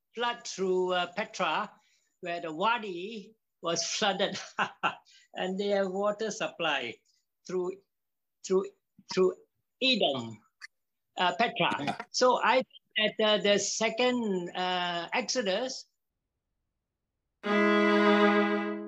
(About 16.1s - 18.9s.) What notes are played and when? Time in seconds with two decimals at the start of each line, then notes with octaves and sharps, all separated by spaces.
17.43 G#3 E4